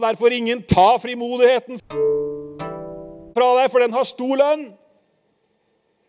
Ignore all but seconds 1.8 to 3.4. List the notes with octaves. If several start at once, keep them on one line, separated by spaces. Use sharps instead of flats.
D3 D#4
E3 G3 E4